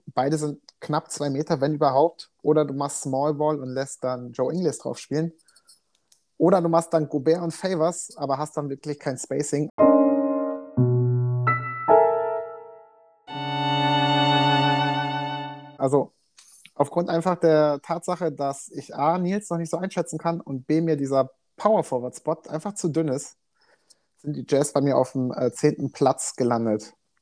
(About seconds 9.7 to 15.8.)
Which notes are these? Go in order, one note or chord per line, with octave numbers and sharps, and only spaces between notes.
C#4 D4 A#4 D#5 C6
B2
E6 B6
A4 A#4 E5 G#5 A5
C#3 D4 F#5 A5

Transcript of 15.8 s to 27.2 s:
Also aufgrund einfach der Tatsache, dass ich A, Nils noch nicht so einschätzen kann und B, mir dieser Power Forward Spot einfach zu dünn ist, sind die Jazz bei mir auf dem äh, zehnten Platz gelandet.